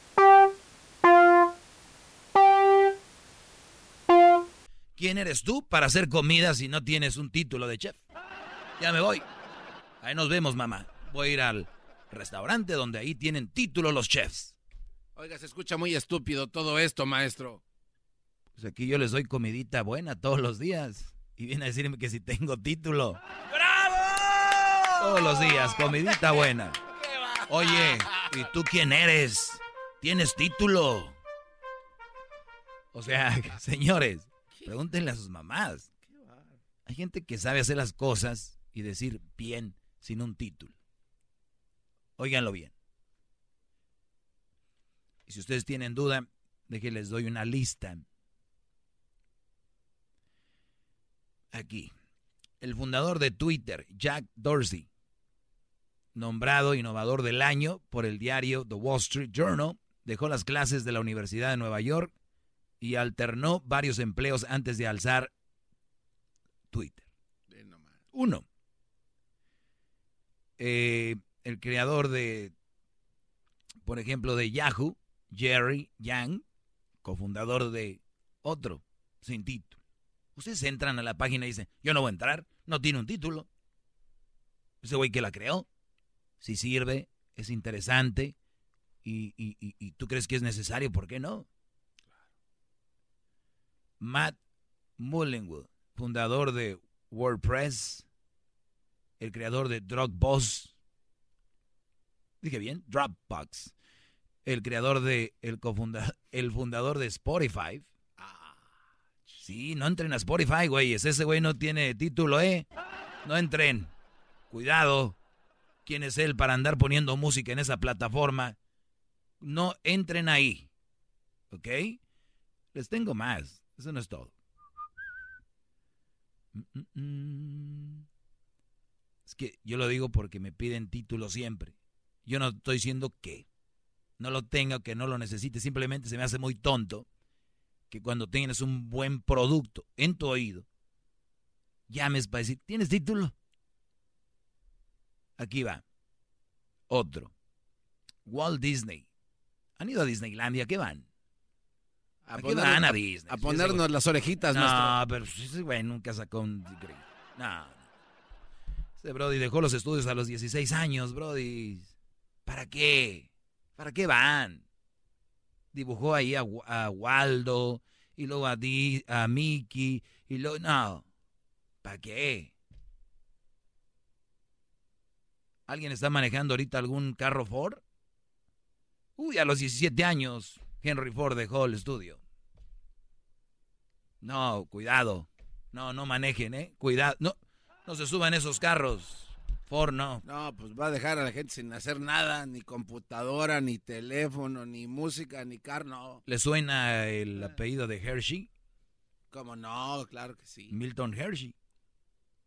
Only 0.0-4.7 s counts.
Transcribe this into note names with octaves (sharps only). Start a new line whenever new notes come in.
G4
F4
G4
F4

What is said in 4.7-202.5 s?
¿Quién eres tú para hacer comida si no tienes un título de chef? Ya me voy. Ahí nos vemos, mamá. Voy a ir al restaurante donde ahí tienen título los chefs. Oiga, se escucha muy estúpido todo esto, maestro. Pues aquí yo les doy comidita buena todos los días. Y viene a decirme que si tengo título. ¡Bravo! Todos los días, comidita buena. Oye, ¿y tú quién eres? ¿Tienes título? O sea, señores, pregúntenle a sus mamás. Hay gente que sabe hacer las cosas y decir bien sin un título. Óiganlo bien. Y si ustedes tienen duda, déjenles doy una lista. Aquí. El fundador de Twitter, Jack Dorsey, nombrado innovador del año por el diario The Wall Street Journal, dejó las clases de la Universidad de Nueva York y alternó varios empleos antes de alzar Twitter. Uno. Eh, el creador de, por ejemplo, de Yahoo, Jerry Yang, cofundador de otro, sin título. Ustedes entran a la página y dicen, yo no voy a entrar, no tiene un título. Ese güey que la creó, si sirve, es interesante y, y tú crees que es necesario, ¿por qué no? Matt Mullenwood, fundador de WordPress, el creador de Dropbox, dije bien, Dropbox, el creador de, el el fundador de Spotify. Sí, no entren a Spotify, güeyes, ese güey no tiene título, ¿eh? No entren. Cuidado. ¿Quién es él para andar poniendo música en esa plataforma? No entren ahí. ¿Ok? Les tengo más. Eso no es todo. Mm, mm, mm. Es que yo lo digo porque me piden título siempre. Yo no estoy diciendo que no lo tenga, que no lo necesite. Simplemente se me hace muy tonto que cuando tienes un buen producto en tu oído, llames para decir, ¿tienes título? Aquí va. Otro. Walt Disney. ¿Han ido a Disneylandia? ¿Qué van? A, ¿A qué poner- van a Disney? a ponernos Ese- las orejitas, No, pero ese güey nunca sacó un degree. No. Ese Brody dejó los estudios a los 16 años, Brody. ¿Para qué? ¿Para qué van? Dibujó ahí a, a Waldo y luego a, Di- a Mickey y luego... No. ¿Para qué? ¿Alguien está manejando ahorita algún carro Ford? Uy, a los 17 años Henry Ford dejó el estudio. No, cuidado. No, no manejen, ¿eh? Cuidado. No, no se suban esos carros. Ford no. No, pues va a dejar a la gente sin hacer nada, ni computadora, ni teléfono, ni música, ni carro, no. ¿Le suena el apellido de Hershey? ¿Cómo no? Claro que sí. Milton Hershey.